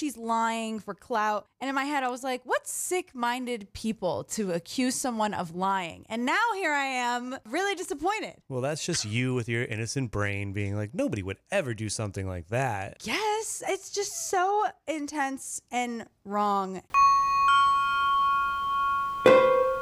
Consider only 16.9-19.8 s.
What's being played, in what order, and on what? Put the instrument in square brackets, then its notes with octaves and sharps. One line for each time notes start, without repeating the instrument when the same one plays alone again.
[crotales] C#6
F6
[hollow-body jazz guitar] B4 C5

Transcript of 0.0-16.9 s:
She's lying for clout. And in my head, I was like, what sick minded people to accuse someone of lying? And now here I am, really disappointed. Well, that's just you with your innocent brain being like, nobody would ever do something like that. Yes, it's just so intense and wrong.